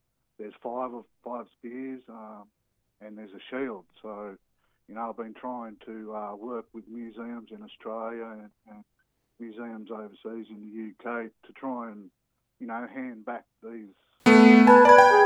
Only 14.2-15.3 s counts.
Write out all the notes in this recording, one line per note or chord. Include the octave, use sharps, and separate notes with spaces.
A3 B3
B4 G#5 A5
B4 D5 G#6
G5
G#4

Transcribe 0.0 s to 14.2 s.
There's five of five spears, um, and there's a shield. So, you know, I've been trying to uh, work with museums in Australia and, and museums overseas in the UK to try and, you know, hand back these